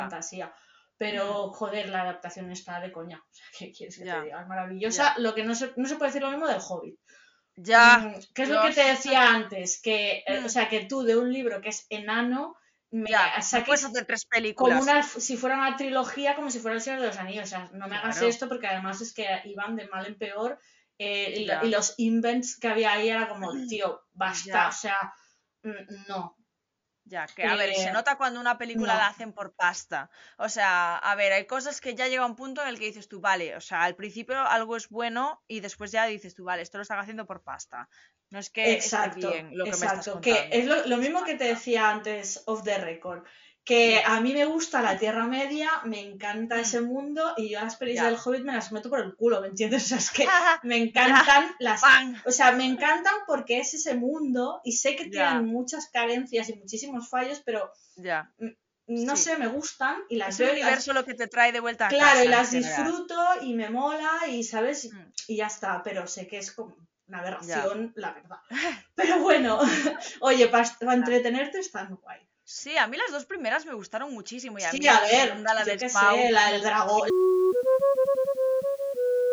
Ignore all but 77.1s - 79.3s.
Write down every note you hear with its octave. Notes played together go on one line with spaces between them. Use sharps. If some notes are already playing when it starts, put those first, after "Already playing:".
Already playing: F#4
B4
C5
C#5
C5
C#5
C5
C#5
C5
C#5
C#5
B4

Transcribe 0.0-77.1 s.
fantasía. Pero, joder, la adaptación está de coña. O sea, ¿qué quieres que Ya. te diga? Es maravillosa. Ya. Lo que no se, no se puede decir lo mismo del Hobbit. Ya. Mm, ¿Qué es lo que te decía antes? Que, eh, Mm. o sea, que tú de un libro que es enano, me Ya, saques hacer tres películas. como una, si fuera una trilogía, como si fuera el Señor de los Anillos. O sea, no me hagas esto porque además es que iban de mal en peor. eh, y, los invents que había ahí era como, tío, basta. Ya. O sea, mm, no. Ya, que a ver, Eh, se nota cuando una película no. la hacen por pasta. O sea, a ver, hay cosas que ya llega un punto en el que dices tú, vale, o sea, al principio algo es bueno y después ya dices tú, vale, esto lo están haciendo por pasta. No es que Exacto, esté bien lo que me estás exacto. contando. Que es lo, lo mismo que te decía antes off the record. Que a mí me gusta la Tierra Media, me encanta Mm. ese mundo y yo las pelis del Hobbit me las meto por el culo, ¿me entiendes? O sea, es que me encantan las... O sea, me encantan porque es ese mundo y sé que tienen muchas carencias y muchísimos fallos, pero Ya. no Sí. sé, me gustan y las Es el las- universo lo que te trae de vuelta a Claro, casa, y las disfruto y me mola y, ¿sabes? Mm. Y ya está, pero sé que es como una aberración, la verdad. Pero bueno, oye, para entretenerte están guay. Sí, a mí las dos primeras me gustaron muchísimo. Y a Sí, mí a la ver, segunda, la yo del sé, la del dragón,